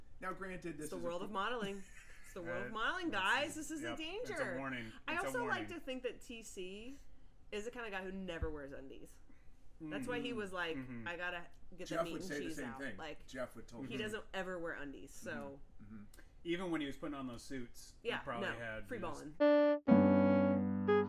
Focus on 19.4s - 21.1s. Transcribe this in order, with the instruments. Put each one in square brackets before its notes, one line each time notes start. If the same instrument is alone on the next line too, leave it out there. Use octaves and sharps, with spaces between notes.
[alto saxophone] D4
[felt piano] G2 B3 [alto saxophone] C#4
[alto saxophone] G#4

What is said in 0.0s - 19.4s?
Now, granted, this It's the is world a, of modeling. It's the world Uh, of modeling, guys. This is yep, a it's a danger. warning. I It's a also like to think that TC is the kind of guy who never wears undies. That's why he Mm-hmm. was like, mm-hmm. I gotta get the meat would and say the cheese same out. thing. Like Jeff would totally. he doesn't ever wear undies, so mm-hmm. Mm-hmm. Even when he was putting on those suits, Yeah, he probably no, had free balling,